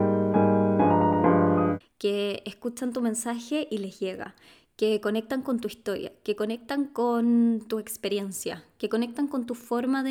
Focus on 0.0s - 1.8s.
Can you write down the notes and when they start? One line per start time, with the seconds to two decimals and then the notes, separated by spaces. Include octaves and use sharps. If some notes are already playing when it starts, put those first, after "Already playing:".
Already playing: G#2 G3 A#3 G5
0.34 G#2 G3 A#3 G#5
0.79 G2 F3 G#3 G#5
0.90 A#5
1.01 A#5
1.12 A#5
1.24 G2 F3 G#3 C6
1.57 D#6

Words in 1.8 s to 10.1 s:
que escuchan tu mensaje y les llega, que conectan con tu historia, que conectan con tu experiencia, que conectan con tu forma de